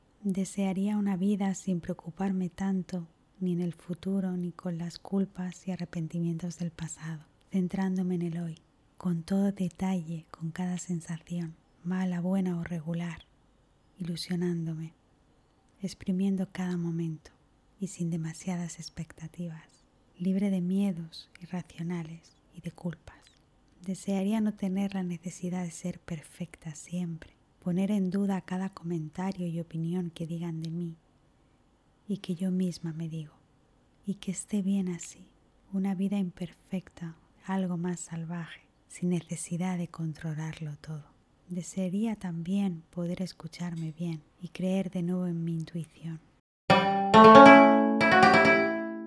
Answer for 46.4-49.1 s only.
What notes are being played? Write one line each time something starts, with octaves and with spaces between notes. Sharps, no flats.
G3
A3
A3
C#4
E4
E4
F#4
G4
E4
E4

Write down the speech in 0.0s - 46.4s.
Desearía una vida sin preocuparme tanto ni en el futuro ni con las culpas y arrepentimientos del pasado, centrándome en el hoy, con todo detalle, con cada sensación, mala, buena o regular, ilusionándome, exprimiendo cada momento y sin demasiadas expectativas, libre de miedos irracionales y de culpas. Desearía no tener la necesidad de ser perfecta siempre, poner en duda cada comentario y opinión que digan de mí y que yo misma me digo, y que esté bien así, una vida imperfecta, algo más salvaje, sin necesidad de controlarlo todo. Desearía también poder escucharme bien y creer de nuevo en mi intuición.